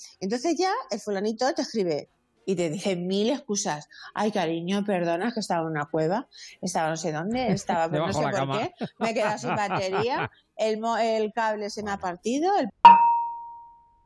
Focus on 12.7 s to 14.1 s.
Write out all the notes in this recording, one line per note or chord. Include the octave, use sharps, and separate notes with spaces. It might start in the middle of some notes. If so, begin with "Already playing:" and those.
A#5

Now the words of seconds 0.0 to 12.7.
Entonces ya el fulanito te escribe y te dice mil excusas. Ay, cariño, perdona, que estaba en una cueva, estaba no sé dónde, estaba pero no sé por cama. qué, me he quedado sin batería, el, mo- el cable se me ha partido, el